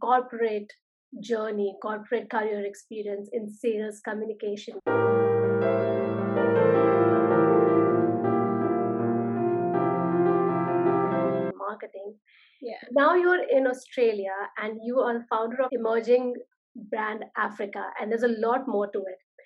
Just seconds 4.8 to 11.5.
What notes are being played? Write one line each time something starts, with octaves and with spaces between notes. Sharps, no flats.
A2 G4 A#4
G3
A2
G3
A2 C5 E5
G3
A2
G3
A2 A#4 D5
E3 A4 C5
G3 E4 G4
A2 F4
A2 E4 G4
E3 G4 A#4
G3 F4 A4
A2 E4 G4
A#2 F4
G3
A#2 E4 G4
G3
A#2 E4 G4
G3
A#2
G3
C3 F4
F3
C3 E4 G4
F3
C3 F4
G4
F3 F4
C3 E4
F3 F4
C3 E4 G4
G3
C5 E5
C3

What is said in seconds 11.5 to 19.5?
marketing. Yeah. Now you're in Australia and you are the founder of emerging brand Africa, and there's a lot more to it.